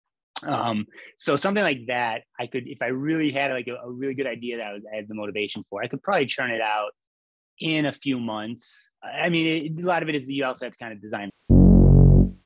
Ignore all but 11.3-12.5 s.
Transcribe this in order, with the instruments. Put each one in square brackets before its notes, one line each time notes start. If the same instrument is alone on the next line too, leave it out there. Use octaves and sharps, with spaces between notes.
[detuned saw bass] F#1